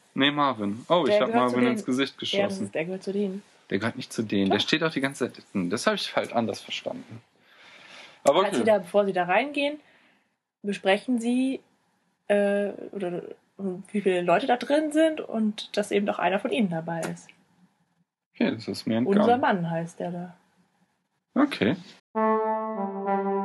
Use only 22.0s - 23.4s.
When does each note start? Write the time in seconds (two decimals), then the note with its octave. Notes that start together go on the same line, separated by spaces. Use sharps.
22.16 A3
22.76 G3
23.06 G3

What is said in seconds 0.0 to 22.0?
Nee, Marvin. Oh, Der ich habe Marvin ins Gesicht Ja, geschossen. ist, der gehört zu denen. der gehört nicht zu denen. Der Doch. steht auch die ganze Zeit. Hm, Das habe ich halt anders verstanden. Aber Als sie okay. da, bevor sie da reingehen, besprechen sie, äh, oder wie viele Leute da drin sind und dass eben doch einer von ihnen dabei ist. okay, das ist mir Unser entgangen. Mann heißt der da. Okay.